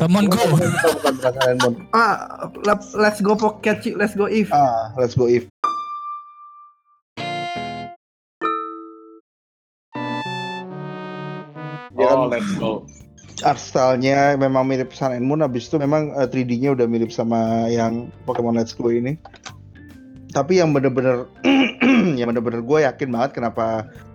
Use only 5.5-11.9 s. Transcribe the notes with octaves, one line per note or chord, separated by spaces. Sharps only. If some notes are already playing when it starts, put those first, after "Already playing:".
D6
A#2 D3 F3 F4
E2 B2 G#3
E4 A4 E6
B2 A#3 D4 A5 B5
C3 F#3
D3 D#4
D#3 B3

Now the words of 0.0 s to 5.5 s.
Pokemon Go. Sun. Ah, le- let's go Pikachu, let's go Eve. Ah, let's go if.